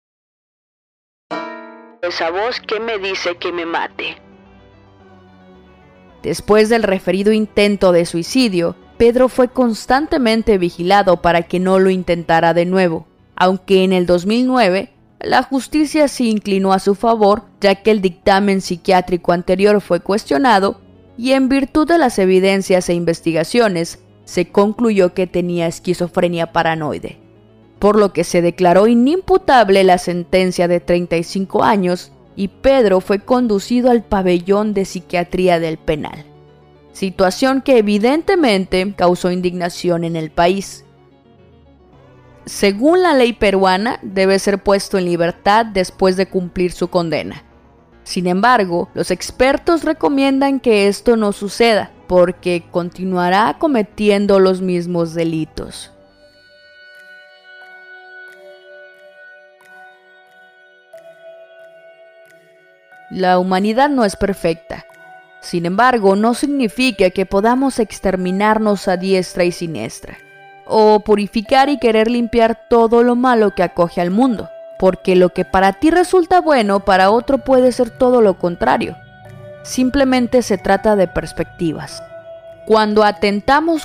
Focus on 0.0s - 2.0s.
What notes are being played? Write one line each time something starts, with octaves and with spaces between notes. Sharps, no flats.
A#3 D#4 E4 A4 A#4